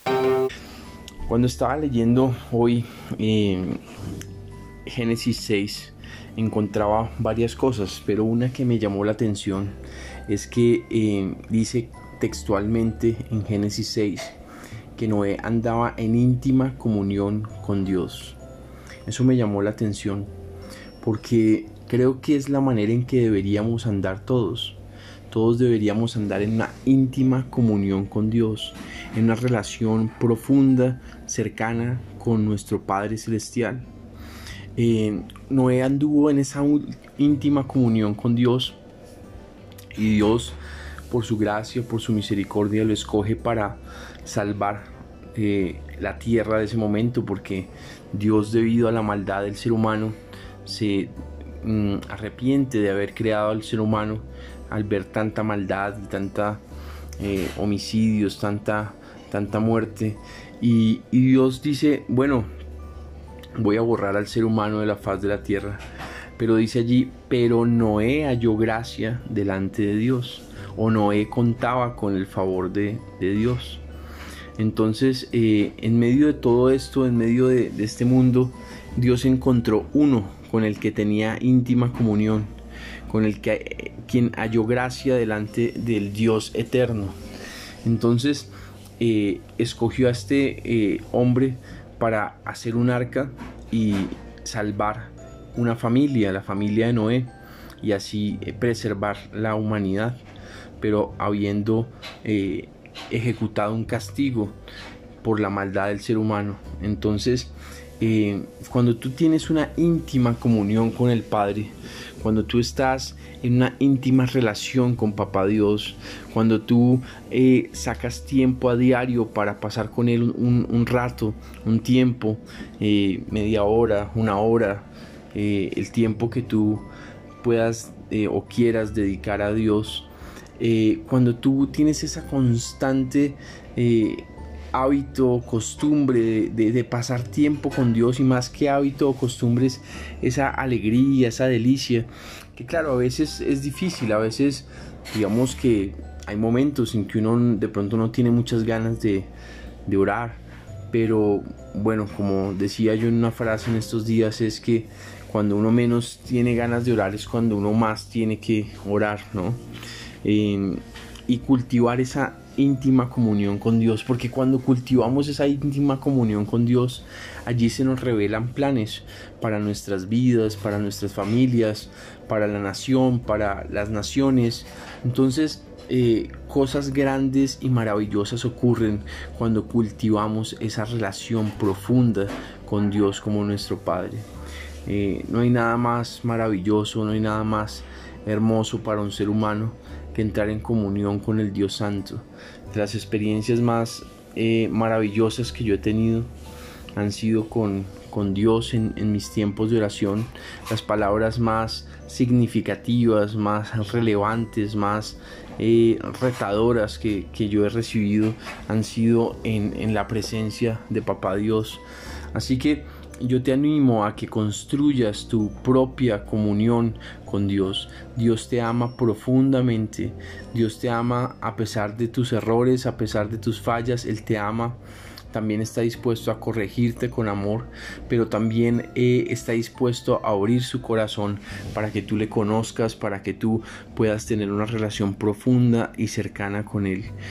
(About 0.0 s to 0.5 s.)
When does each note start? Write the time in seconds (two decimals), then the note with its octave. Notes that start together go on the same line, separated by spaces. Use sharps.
0.06 C3 G5
0.24 C3